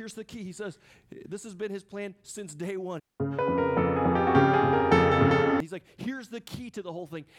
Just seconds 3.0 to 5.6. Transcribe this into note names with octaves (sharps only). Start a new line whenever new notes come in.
C#3
B4
F2
A#4
F2 A4
G#4
F2
G4
F#4
C#3 G4
G#4
C#3
A#4
F2 A4
A4
C#3
A4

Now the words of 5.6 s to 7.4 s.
He's like, Here's the key to the whole thing.